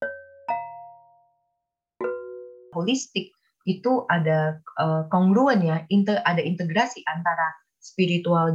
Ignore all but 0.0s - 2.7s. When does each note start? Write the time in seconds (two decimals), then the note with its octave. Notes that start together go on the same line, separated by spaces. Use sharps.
0.02 C#5
0.49 F5 A#5
2.01 F#4 B4